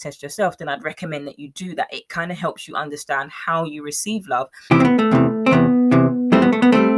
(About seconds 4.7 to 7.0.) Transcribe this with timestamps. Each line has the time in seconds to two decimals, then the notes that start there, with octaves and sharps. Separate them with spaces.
4.71 E2 C3 E3 E4 G4
4.80 C4
4.85 B3
4.99 A3
5.11 E2 C3 E3
5.46 C4
5.51 E2 C3 E3 B3
5.91 E2 C3 E3
6.32 F2 E3 G3 A3 C4
6.42 B3
6.52 A3
6.62 B3
6.72 E3 G3 A3 C4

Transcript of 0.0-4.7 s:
test yourself, then I'd recommend that you do that. It kind of helps you understand how you receive love